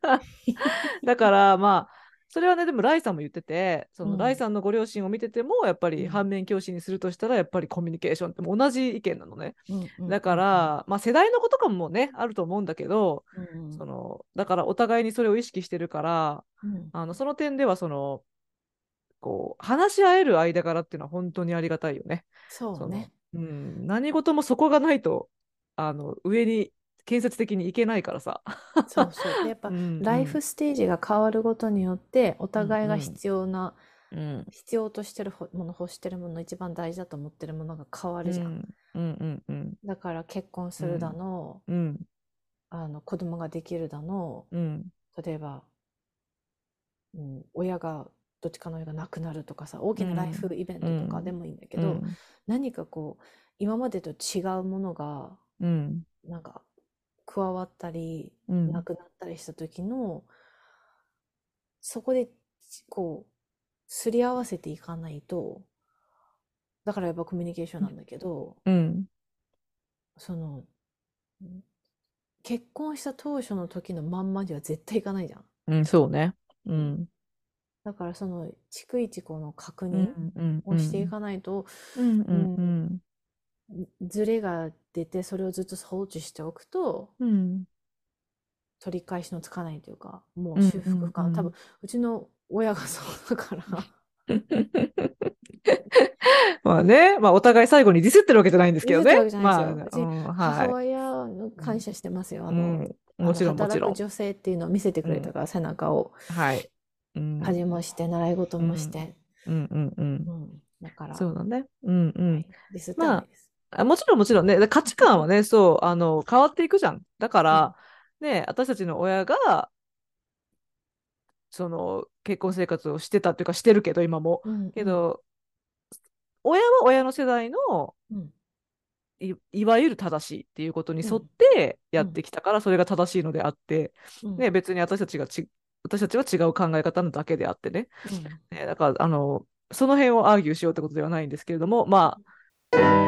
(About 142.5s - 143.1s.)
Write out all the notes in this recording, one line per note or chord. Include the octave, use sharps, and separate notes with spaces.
G2 D#3 B4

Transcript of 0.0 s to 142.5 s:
だからまあそれはねでもライさんも言っててその、うんライさんのご両親を見ててもやっぱりうん反面教師にするとしたらやっぱりコミュニケーションって同じ意見なのね。うんうんだから、まあ世代のことかもねあると思うんだけど、うんそのだからお互いにそれを意識してるからうんあのその点ではそのこう話し合える間柄っていうのは本当にありがたいよね。そうね。うん、何事もそこがないとあの上に建設的にいけないからさ。そうそう。でやっぱ、うんライフステージが変わることによって、お互いがうんうん必要な、うん必要としてるほもの、欲してるもの、一番大事だと思ってるものが変わるじゃん。うんうんうんだから結婚するだの、うんあの子供ができるだの、うん。例えば、うん、親がどっちかの親が亡くなるとかさ大きなライフイベントとかでもいいんだけど、うん。何かこう今までと違うものがうん。なんか加わったりうん。なくなったりした時のそこでこうすり合わせていかないとだからやっぱコミュニケーションなんだけどうん。そのん結婚した当初の時のまんまでは絶対いかないじゃん。うんそうね。うん。だからその逐一この確う認んうんをしていかないと、うん。うんズレが出てそれをずっと放置しておくとうん。取り返しのつかないというかもううん修復か、うんうん。多分うちの親がそうだから。まあね、まあお互い最後にディスってるわけじゃないんですけどね。ディスってるわけじゃないですよ。まあ、うん母は親の感謝してますよ、い。あの、うん、もちろんもちろん。働く。女性っていうのを見せてくれたから、背中を。はい。うん、恥もして習い事もして、うん。うんう。うん。ん。だから。そうだね。うんうん。はい。ディスってはないです、あもちろんもちろんね、で価値観はね、そう、あの、変わっていくじゃん。だから、ね、私たちの親が、その、結婚生活をしてたっていうか、してるけど、今も。うんけど、親は親の世代の、うん。いいわゆる正しいっていうことに沿ってやってきたから、それが正しいのであって、うん。ね、別に私たちがち、私たちは違う考え方なだけであってね。うん。ねだから、あの、その辺をアーギューしようってことではないんですけれども、まあ、